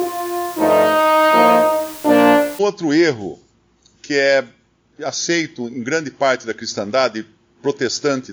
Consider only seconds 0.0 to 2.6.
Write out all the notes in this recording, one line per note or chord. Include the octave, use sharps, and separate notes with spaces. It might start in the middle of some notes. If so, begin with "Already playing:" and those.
Already playing: F4
G2 F3 A3 D#4
A2 F3 A#3
A#2 F3 A#3 D4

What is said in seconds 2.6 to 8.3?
outro erro que é aceito em grande parte da cristandade protestante